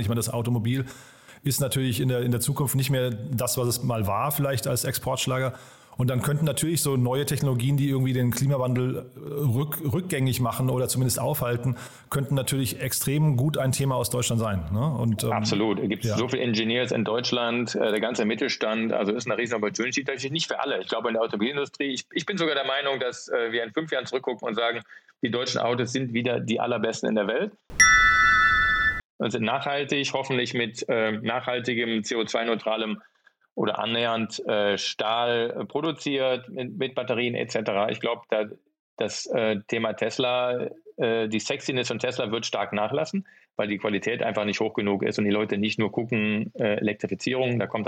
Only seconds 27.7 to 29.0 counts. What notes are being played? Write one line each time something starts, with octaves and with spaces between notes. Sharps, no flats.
E6 F#6 A6 B6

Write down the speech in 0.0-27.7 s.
Ich meine, das Automobil ist natürlich in der, in der Zukunft nicht mehr das, was es mal war, vielleicht als Exportschlager. Und dann könnten natürlich so neue Technologien, die irgendwie den Klimawandel äh, rück, rückgängig machen oder zumindest aufhalten, könnten natürlich extrem gut ein Thema aus Deutschland sein. Ne? Und, ähm, Absolut. Es gibt ja. so viele Engineers in Deutschland, äh, der ganze Mittelstand, also ist eine riesen Opportunity, nicht für alle. Ich glaube in der Automobilindustrie, ich, ich bin sogar der Meinung, dass äh, wir in fünf Jahren zurückgucken und sagen, die deutschen Autos sind wieder die allerbesten in der Welt